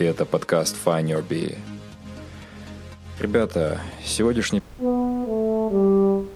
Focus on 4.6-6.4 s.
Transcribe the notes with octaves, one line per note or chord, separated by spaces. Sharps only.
B3
A3
G3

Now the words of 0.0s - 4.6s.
это подкаст Find Your Bee. Ребята, сегодняшний